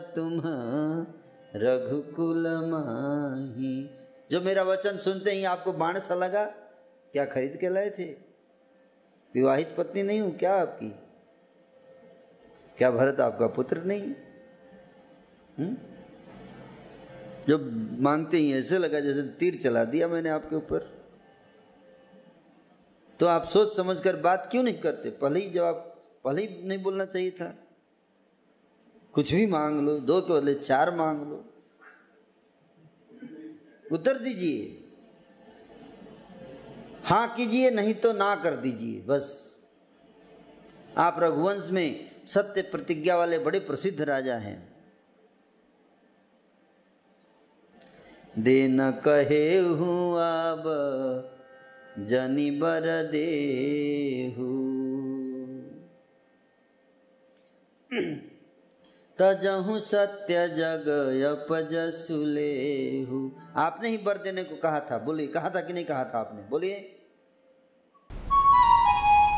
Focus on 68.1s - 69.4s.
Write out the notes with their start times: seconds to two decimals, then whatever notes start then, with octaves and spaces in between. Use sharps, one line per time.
68.31 C#6
68.52 B5
68.63 A#5
68.85 G#5
68.95 G#5